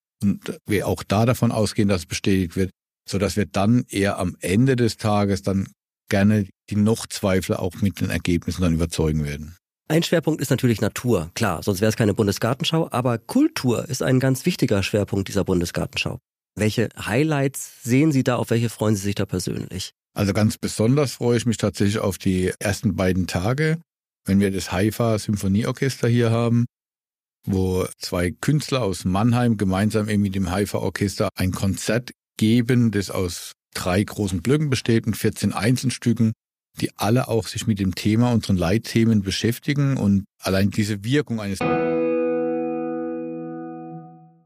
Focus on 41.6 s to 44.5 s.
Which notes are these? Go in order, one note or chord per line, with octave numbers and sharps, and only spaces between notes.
E3 B3